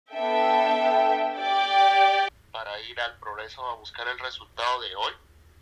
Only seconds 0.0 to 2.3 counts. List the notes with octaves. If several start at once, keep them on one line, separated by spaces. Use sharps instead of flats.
B3 D4 A4 E5 G5
G4 D5 G5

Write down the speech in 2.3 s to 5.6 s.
para ir al progreso a buscar el resultado de hoy.